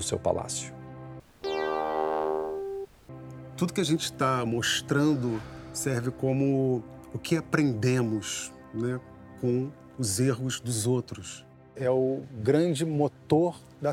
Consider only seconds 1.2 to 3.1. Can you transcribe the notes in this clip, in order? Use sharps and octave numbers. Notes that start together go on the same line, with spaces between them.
D#2 G4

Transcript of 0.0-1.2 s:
seu palácio.